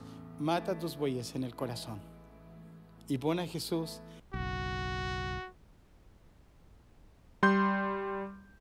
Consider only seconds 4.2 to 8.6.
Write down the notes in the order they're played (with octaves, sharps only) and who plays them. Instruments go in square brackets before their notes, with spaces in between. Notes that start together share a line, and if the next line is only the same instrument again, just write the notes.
[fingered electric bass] F#1 B1 [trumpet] F#4
[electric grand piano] G3 C6 G6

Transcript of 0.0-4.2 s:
mata tus bueyes en el corazón y pon a Jesús